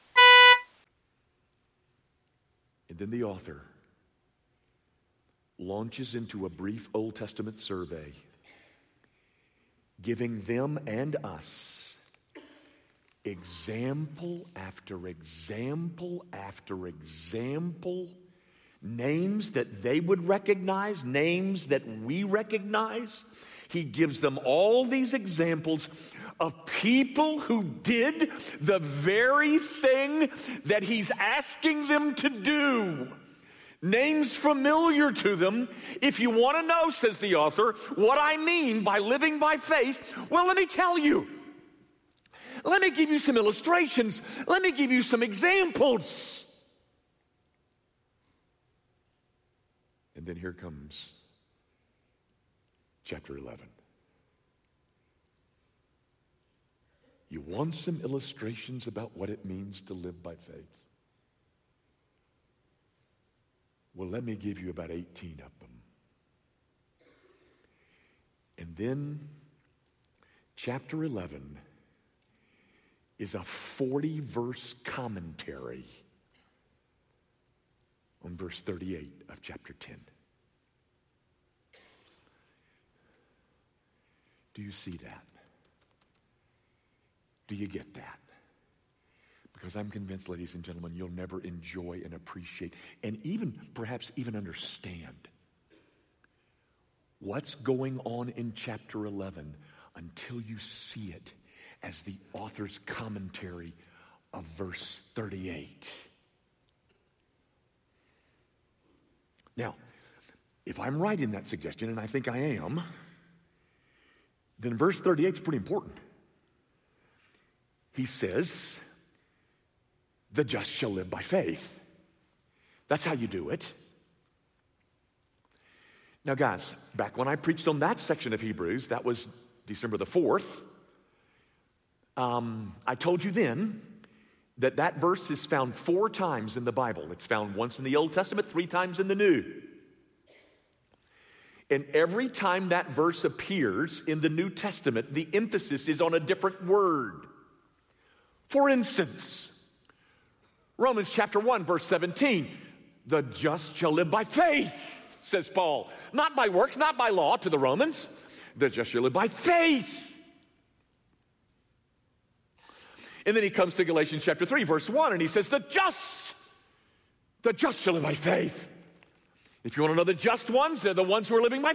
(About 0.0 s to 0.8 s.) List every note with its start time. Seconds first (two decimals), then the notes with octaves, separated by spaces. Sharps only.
0.16 B4